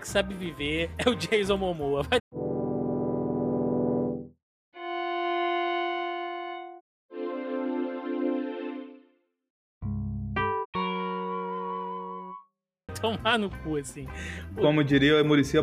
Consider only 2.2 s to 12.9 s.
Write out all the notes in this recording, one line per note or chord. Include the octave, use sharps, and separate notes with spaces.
E2 B2 D3 G3 B3
F4 F#5
C4 D4 F4 A4 C5
C2 G2 G#3
G4 A4 B5
F#3 A#4 B5 C#6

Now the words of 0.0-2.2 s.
que sabe viver, é o Jason Momoa. Vai